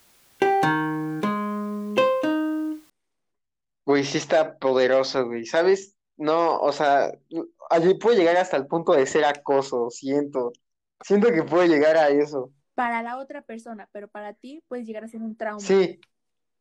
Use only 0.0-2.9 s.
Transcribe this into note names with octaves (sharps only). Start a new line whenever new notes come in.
G4
D#3
G#3
C5
D#4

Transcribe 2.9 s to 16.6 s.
Güey, sí está poderoso, güey, ¿sabes? No, o sea, allí puede llegar hasta el punto de ser acoso, siento. Siento que puede llegar a eso. Para la otra persona, pero para ti puedes llegar a ser un trauma. Sí,